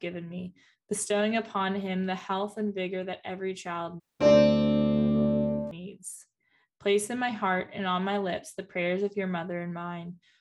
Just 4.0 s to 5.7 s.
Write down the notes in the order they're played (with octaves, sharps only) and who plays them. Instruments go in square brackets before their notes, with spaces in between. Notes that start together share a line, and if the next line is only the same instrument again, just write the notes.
[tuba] D2 [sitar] C4 [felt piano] D4 D5